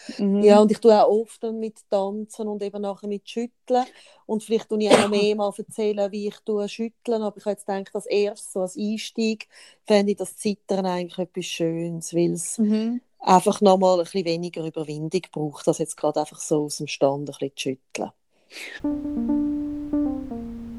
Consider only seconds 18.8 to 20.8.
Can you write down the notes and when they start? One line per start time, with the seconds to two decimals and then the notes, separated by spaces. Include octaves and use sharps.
18.84 D4
18.91 C4
19.04 D4
19.17 A#3
19.29 D4
19.93 D4
20.06 C4
20.31 A#3